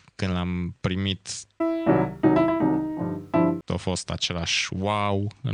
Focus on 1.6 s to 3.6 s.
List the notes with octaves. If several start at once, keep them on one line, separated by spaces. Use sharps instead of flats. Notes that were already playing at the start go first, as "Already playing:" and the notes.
Already playing: E4
C2 C3 D#3 F#3
C2 C3 D#3 F#3 D#4
E4
E4
C2 C3 D#3 F#3 D#4
G2 D3 F3
G2 D3 F3 E4